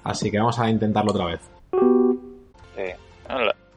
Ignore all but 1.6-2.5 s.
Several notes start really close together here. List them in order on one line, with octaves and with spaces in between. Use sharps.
F#4 G4 B3